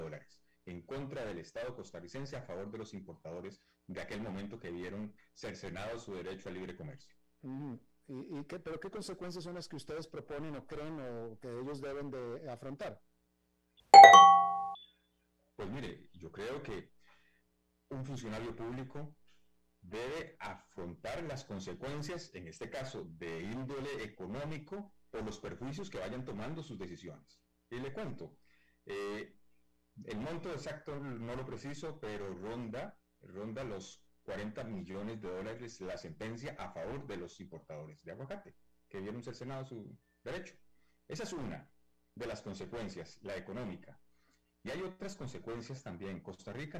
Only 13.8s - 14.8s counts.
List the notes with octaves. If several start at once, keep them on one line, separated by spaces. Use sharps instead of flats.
G5
F5
C#6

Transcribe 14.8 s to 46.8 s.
Pues mire, yo creo que un funcionario público debe afrontar las consecuencias, en este caso de índole económico, por los perjuicios que vayan tomando sus decisiones. Y le cuento, eh, el monto exacto no lo preciso, pero ronda, ronda los 40 millones de dólares la sentencia a favor de los importadores de aguacate que vieron cercenado su derecho. Esa es una. de las consecuencias, la económica. Y hay otras consecuencias también. Costa Rica